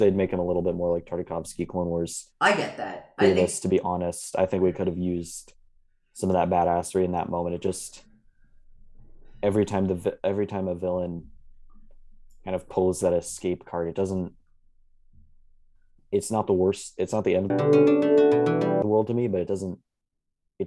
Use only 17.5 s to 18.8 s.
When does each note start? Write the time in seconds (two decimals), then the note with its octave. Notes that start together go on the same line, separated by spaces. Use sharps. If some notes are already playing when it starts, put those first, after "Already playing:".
Already playing: B2 G3 D4
17.59 D3
17.73 C#4
17.87 D4
18.02 A3
18.17 F#4
18.31 B2
18.46 E3
18.61 G3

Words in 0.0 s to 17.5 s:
they'd make him a little bit more like Tartakovsky Clone Wars I get that. I think to be honest. I think we could have used some of that badassery in that moment. It just every time the every time a villain kind of pulls that escape card, it doesn't it's not the worst it's not the end of